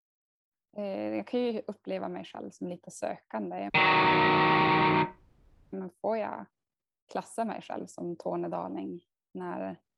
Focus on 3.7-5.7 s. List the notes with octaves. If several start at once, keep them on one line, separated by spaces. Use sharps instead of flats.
D#3 F#3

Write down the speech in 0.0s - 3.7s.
eh, jag kan ju uppleva mig själv som lite sökande.